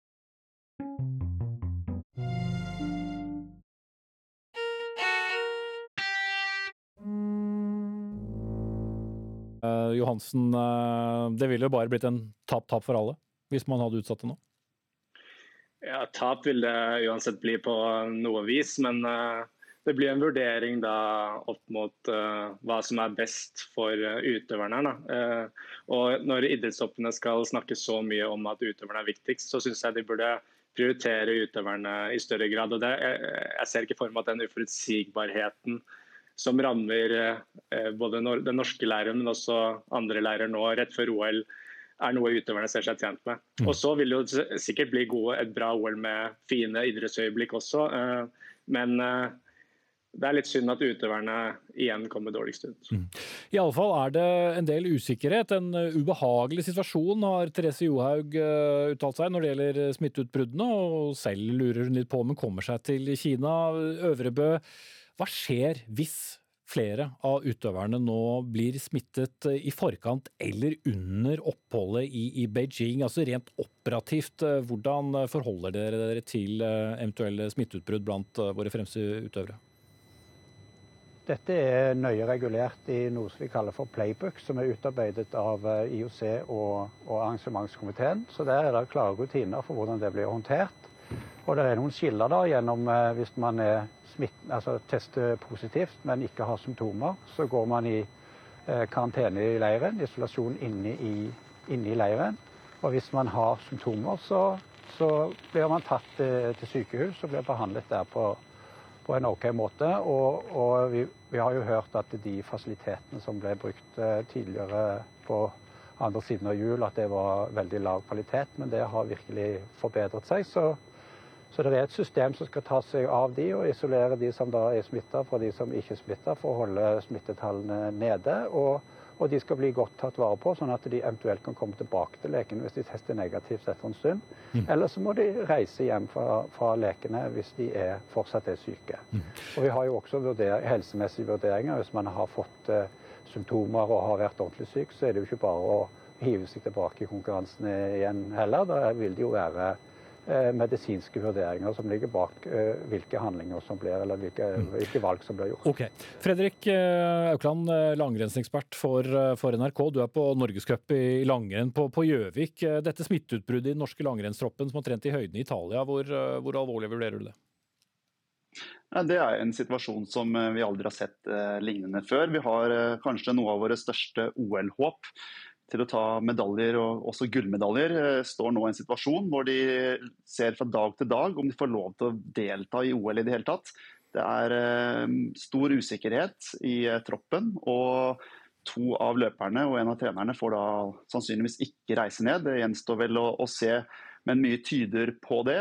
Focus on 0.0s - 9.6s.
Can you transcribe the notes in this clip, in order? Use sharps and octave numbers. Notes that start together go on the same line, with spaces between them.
C#4
C3
F2
A#2
F2
F2 G3 B3
G1 B2 F3 F5
D4
A#4
F#4 A4
A#4
G4
G#3
A1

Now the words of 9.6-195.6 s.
Johansen, uh, det ville jo bare blitt en tap-tap for alle hvis man hadde utsatt det nå? Ja, Tap vil det uansett bli på noe vis, men uh, det blir en vurdering da opp mot uh, hva som er best for uh, utøverne. Uh, og Når idrettshoppene skal snakke så mye om at utøverne er viktigst, så syns jeg de burde prioritere utøverne i større grad. og det, jeg, jeg ser ikke for meg at den uforutsigbarheten som rammer både den norske læreren, men også andre lærere nå rett før OL, er noe utøverne ser seg tjent med. Mm. Og Så vil det jo sikkert bli gode, et bra OL med fine idrettsøyeblikk også, men det er litt synd at utøverne igjen kommer dårligst ut. Mm. Fall er det en del usikkerhet. En uh, ubehagelig situasjon har Therese Johaug uh, uttalt seg når det gjelder smitteutbruddene, og selv lurer hun litt på om hun kommer seg til Kina. Øvrebø, hva skjer hvis flere av utøverne nå blir smittet i forkant eller under oppholdet i, i Beijing? Altså rent operativt, hvordan forholder dere dere til eventuelle smitteutbrudd blant våre fremste utøvere? Dette er nøye regulert i noe som vi kaller for playbook, som er utarbeidet av eh, IOC og, og arrangementskomiteen. Så der er det klare rutiner for hvordan det blir håndtert. Og det er noen skiller da gjennom eh, hvis man er smitt, altså tester positivt, men ikke har symptomer. Så går man i eh, karantene i leiren, isolasjon inne i, inne i leiren. Og hvis man har symptomer, så, så blir man tatt eh, til sykehus og blir behandlet der på på en OK måte. Og, og vi, vi, har jo hørt at de fasilitetene som ble brukt eh, tidligere på andre siden av jul, at det var veldig lav kvalitet. Men det har virkelig forbedret seg. Så, så det er et system som skal ta seg av de og isolere de som da er smitta fra de som ikke er smitta, for å holde smittetallene nede. og og de skal bli godt tatt vare på, sånn at de eventuelt kan komme tilbake til lekene hvis de tester negativt etter en stund. Mm. Eller så må de reise hjem fra, fra lekene hvis de er, fortsatt er syke. Mm. Og Vi har jo også vurder, helsemessige vurderinger. Hvis man har fått uh, symptomer og har vært ordentlig syk, så er det jo ikke bare å hive seg tilbake i konkurransen igjen heller. Da vil det jo være medisinske vurderinger som ligger bak eh, hvilke handlinger som blir, eller hvilke, mm. hvilke valg som blir gjort. Ok. Fredrik eh, Aukland, langrennsekspert for, for, NRK. Du er på norgescup i langrenn på Gjøvik. Dette smitteutbruddet i den norske langrennstroppen som har trent i høyden i Italia, hvor, hvor alvorlig vurderer du det? Det er en situasjon som vi aldri har sett lignende før. Vi har kanskje noe av våre største OL-håp til å ta medaljer, og også gullmedaljer, eh, står nå i en situasjon hvor de ser fra dag til dag om de får lov til å delta i OL i det hele tatt. Det er eh, stor usikkerhet i eh, troppen. og To av løperne og en av trenerne får da sannsynligvis ikke reise ned. Det gjenstår vel å, å se, men mye tyder på det.